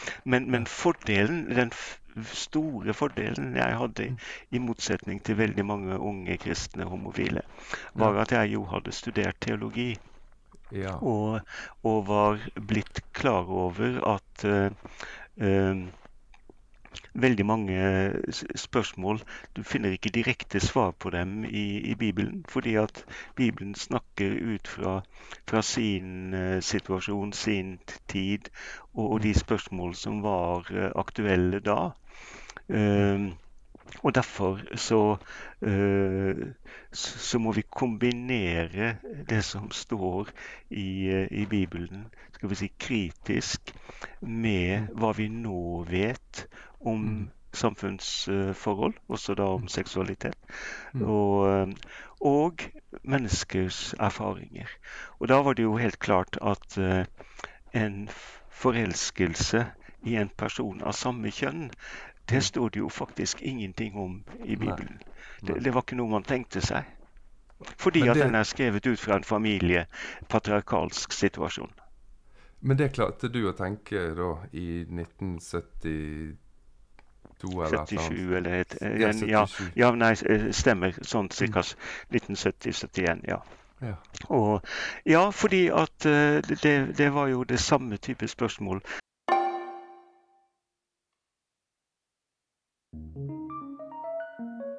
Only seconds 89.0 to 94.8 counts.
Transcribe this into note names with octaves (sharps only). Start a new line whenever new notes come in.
F4 G5
D#2
C#3
D#4
D6
C#4
D#5
A#5
E5
F#6
A#3
C#5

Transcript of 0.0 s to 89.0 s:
Men, men fordelen, den store fordelen jeg hadde, i motsetning til veldig mange unge kristne homofile, var at jeg jo hadde studert teologi. Ja. Og, og, var blitt klar over at uh, uh, veldig mange spørsmål. Du finner ikke direkte svar på dem i, i Bibelen, fordi at Bibelen snakker ut fra, fra sin uh, situasjon, sin tid, og, og, de spørsmål som var uh, aktuelle da. Uh, og derfor så, så, må vi kombinere det som står i, i, Bibelen, skal vi si kritisk, med hva vi nå vet om mm. samfunnsforhold, også da om seksualitet. Og, og menneskers erfaringer. Og da var det jo helt klart at en forelskelse i en person av samme kjønn, det står det jo faktisk ingenting om i Bibelen. Det, det var ikke noe man tenkte seg. Fordi det, at den er skrevet ut fra en familie, patriarkalsk situasjon. Men det klarte du å tenke da i 1972 eller 77 eller et, ja, ja, ja, nei, stemmer. Sånn ca. 1970-71, ja. Ja. Og, ja, fordi at uh, det, det, var jo det samme type spørsmål